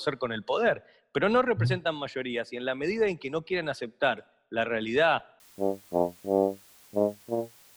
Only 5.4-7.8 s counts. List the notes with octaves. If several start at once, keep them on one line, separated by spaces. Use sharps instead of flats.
G2
F2
G2
G#2
A#2